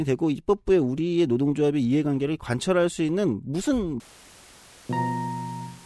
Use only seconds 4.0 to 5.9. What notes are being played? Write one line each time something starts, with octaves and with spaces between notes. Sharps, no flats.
B2 F3 A#5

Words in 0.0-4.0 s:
되고 입법부에 우리의 노동조합의 이해관계를 관철할 수 있는 무슨